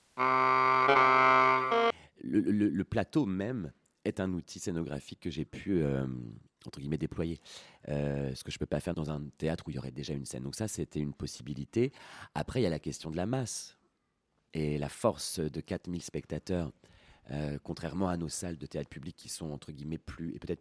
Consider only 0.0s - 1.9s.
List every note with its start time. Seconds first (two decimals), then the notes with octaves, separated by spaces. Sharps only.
0.19 C3
0.88 C#3
0.95 C3
1.72 A#3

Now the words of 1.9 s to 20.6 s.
le, plateau même est un outil scénographique que j'ai pu entre guillemets déployer, ce que je peux pas faire dans un théâtre où il y aurait déjà une scène. Donc ça, c'était une possibilité. Après, il y a la question de la masse et la force de 4000 spectateurs euh, contrairement à nos salles de théâtre public qui sont entre guillemets plus et peut-être